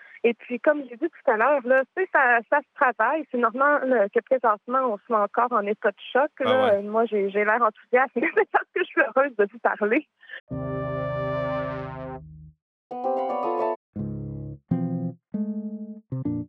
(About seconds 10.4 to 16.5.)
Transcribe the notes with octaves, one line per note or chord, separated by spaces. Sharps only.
A1 D#2 C3 D#3 D5
B3 F#5
C4 G4
F5 F#5 B5
B3 C#5 D5
F4 A4 C#6 D#6
A4 C#5 E5 A5
C#2 G#2
B2 E3 F3 C4
G#3 A3
C3
F2 A#2 D4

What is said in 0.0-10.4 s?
Et puis, comme j'ai dit tout à l'heure, là, ça, ça se travaille. C'est normal que présentement, on soit encore en état de choc. Ah là. Euh, moi, j'ai l'air enthousiaste, parce que je suis heureuse de vous parler.